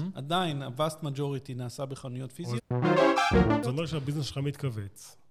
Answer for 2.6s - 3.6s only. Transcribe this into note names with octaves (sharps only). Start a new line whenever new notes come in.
B2
D#3 F#3 F4 C5
C#4 E4 G4 C5 C#5
F5 G5 G#5 D6 E6
A1 D2 F3 F#3 A#3 A#4
A2 D4